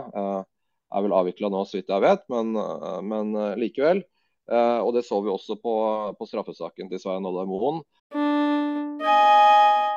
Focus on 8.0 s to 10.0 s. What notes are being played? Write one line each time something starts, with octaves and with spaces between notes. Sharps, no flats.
D4
D#5 G#5